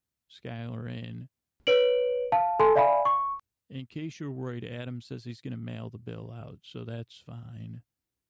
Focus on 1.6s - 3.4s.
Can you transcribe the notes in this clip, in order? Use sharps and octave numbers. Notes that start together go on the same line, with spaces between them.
B4 C#5 D7 F#7
F5 A5
A4 G#5 A5 C6
D5 E5 F5 G#5 B5
C#6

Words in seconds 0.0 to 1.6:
Skyler in.